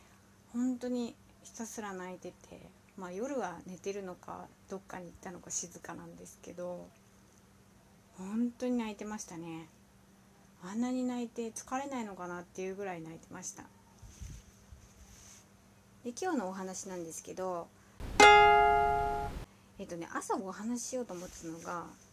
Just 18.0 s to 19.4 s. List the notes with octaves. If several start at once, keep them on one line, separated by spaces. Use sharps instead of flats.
G#4 F5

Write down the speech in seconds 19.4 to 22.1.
えっとね朝お話ししようと思ってたのが